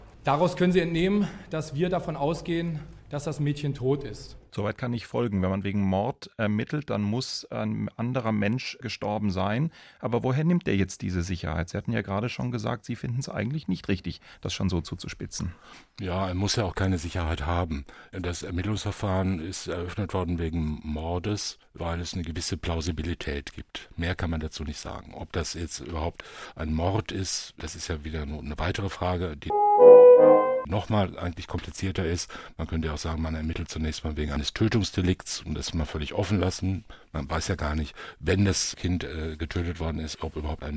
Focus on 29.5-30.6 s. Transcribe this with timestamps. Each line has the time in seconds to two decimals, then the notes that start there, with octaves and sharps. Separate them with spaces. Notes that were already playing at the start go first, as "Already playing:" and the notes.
Already playing: G#4
29.78 G#1 G#2 G3 B3 B4
30.16 G#2 D#3 B3 C5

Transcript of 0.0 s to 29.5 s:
Daraus können Sie entnehmen, dass wir davon ausgehen, dass das Mädchen tot ist. Soweit kann ich folgen. Wenn man wegen Mord ermittelt, dann muss ein anderer Mensch gestorben sein. Aber woher nimmt er jetzt diese Sicherheit? Sie hatten ja gerade schon gesagt, Sie finden es eigentlich nicht richtig, das schon so zuzuspitzen. Ja, er muss ja auch keine Sicherheit haben. Das Ermittlungsverfahren ist eröffnet worden wegen Mordes, weil es eine gewisse Plausibilität gibt. Mehr kann man dazu nicht sagen. Ob das jetzt überhaupt ein Mord ist, das ist ja wieder eine weitere Frage, die